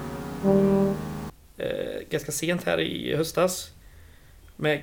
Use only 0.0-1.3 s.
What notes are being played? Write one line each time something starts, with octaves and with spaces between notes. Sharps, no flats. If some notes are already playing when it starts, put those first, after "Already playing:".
Already playing: D#2 C#3 F#3 B3
D#2 D#3 G3 G#3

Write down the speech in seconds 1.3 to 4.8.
eh, ganska sent här i höstas. Med